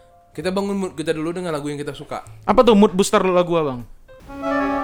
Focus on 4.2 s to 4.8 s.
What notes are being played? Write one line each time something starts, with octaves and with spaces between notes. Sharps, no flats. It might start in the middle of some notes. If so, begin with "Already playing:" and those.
C#4
C#4 E5
D5
G4 C#5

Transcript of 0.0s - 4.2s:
kita bangun mood kita dulu dengan lagu yang kita suka Apa tuh mood booster lagu abang?